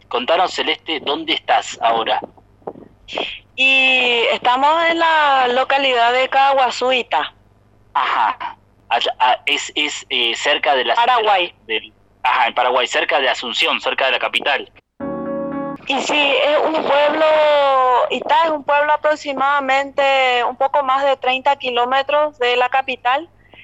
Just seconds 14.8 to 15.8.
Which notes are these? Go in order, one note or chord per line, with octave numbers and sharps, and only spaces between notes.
D#2 D#3 F#3 C#4
C#4
C#4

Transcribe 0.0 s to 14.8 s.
Contanos, Celeste, ¿dónde estás ahora? Y estamos en la localidad de Caguazuita, Ajá. Allá- ah, es es eh, cerca de la... Paraguay. del- ajá, en Paraguay, cerca de Asunción, cerca de la capital.